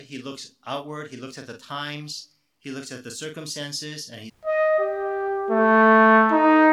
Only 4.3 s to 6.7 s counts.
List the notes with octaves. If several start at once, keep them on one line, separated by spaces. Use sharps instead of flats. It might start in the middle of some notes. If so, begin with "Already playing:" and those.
D#5
G4
A3
D#4